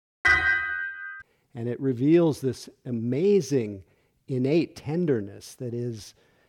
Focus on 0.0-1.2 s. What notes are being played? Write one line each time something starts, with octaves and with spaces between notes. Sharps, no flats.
D#6 F#6 G6 A#6 B6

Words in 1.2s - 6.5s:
And it reveals this amazing innate tenderness that is